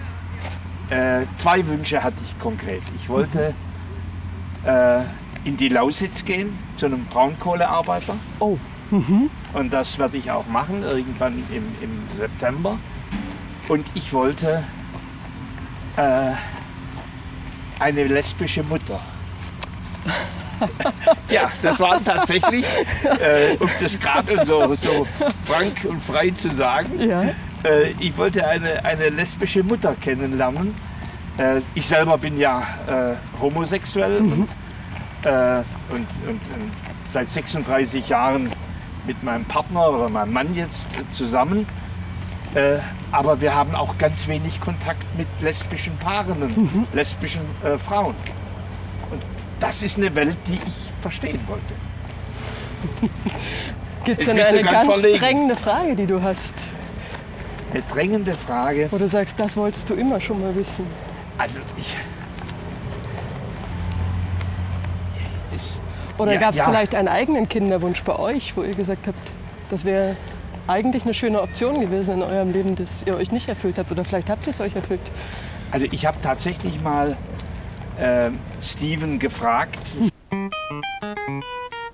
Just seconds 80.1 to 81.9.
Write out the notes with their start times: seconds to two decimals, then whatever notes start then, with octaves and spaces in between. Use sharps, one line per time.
80.32 G3
80.52 D#5
80.70 D3
80.83 G5
81.02 G#3
81.17 G#4
81.28 C#3
81.42 B4
81.72 A#4